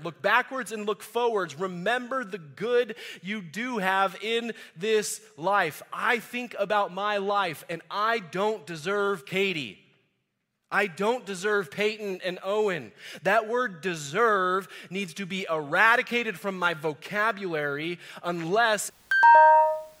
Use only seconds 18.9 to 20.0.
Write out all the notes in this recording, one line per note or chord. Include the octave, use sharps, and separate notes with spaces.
G6
A#5
D#5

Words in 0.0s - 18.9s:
look backwards and look forwards. Remember the good you do have in this life. I think about my life and I don't deserve Katie. I don't deserve Peyton and Owen. That word deserve needs to be eradicated from my vocabulary unless